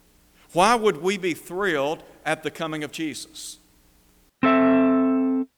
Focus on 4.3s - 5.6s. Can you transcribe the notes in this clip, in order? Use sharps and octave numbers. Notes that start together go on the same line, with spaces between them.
C4 A4 E5